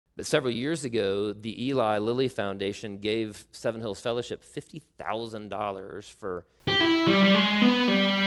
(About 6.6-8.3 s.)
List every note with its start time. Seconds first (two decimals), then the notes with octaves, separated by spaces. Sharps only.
6.68 G4
6.80 E4
7.07 G3
7.24 G3
7.35 G#3
7.62 B3
7.88 G3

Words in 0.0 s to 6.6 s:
But several years ago, the Eli Lilly Foundation gave Seven Hills Fellowship $50,000 for